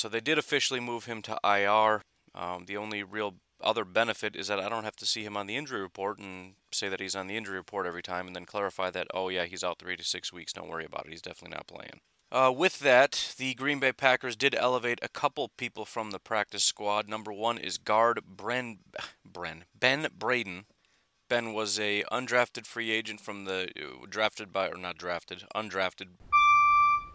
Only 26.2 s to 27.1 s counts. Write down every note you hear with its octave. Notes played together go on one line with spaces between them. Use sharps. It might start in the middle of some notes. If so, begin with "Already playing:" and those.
D6